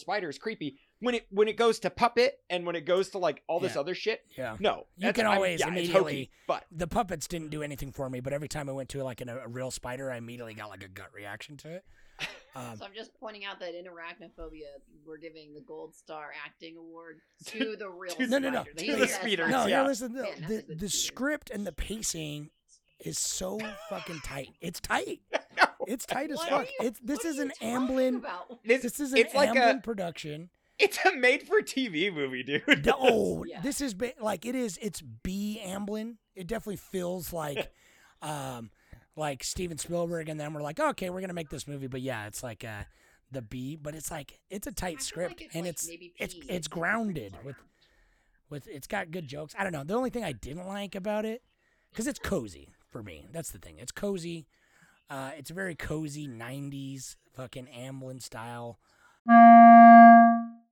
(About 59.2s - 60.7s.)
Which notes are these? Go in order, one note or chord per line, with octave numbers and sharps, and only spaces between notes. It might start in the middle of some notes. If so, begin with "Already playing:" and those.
A#3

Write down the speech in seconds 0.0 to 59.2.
spider is creepy when it when it goes to puppet and when it goes to like all this Yeah. other shit. Yeah. No, You that's- can I'm- always yeah, immediately- hokey, but the puppets didn't do anything for me, but every time I went to like an, a real spider, I immediately got like a gut reaction to it. Um, So I'm just pointing out that in Arachnophobia, we're giving the Gold Star Acting Award to the real to- No, no, no, to He the did that no, yeah. listen. The, Man, that's the, the script and the pacing is so fucking tight. It's tight. It's tight as What fuck. you- It's this is an Amblin. about? This, This is an it's like Amblin a production. It's a made for TV movie, dude. The- oh, Yeah. this is like it is. It's B Amblin. It definitely feels like, um, like Steven Spielberg and them were like, okay, we're gonna make this movie, but yeah, it's like uh, the B, but it's like it's a tight script like it's and like it's maybe it's P. it's grounded with with it's got good jokes. I don't know. The only thing I didn't like about it because it's cozy for me. That's the thing. It's cozy. Uh, it's a very cozy '90s fucking Amblin style,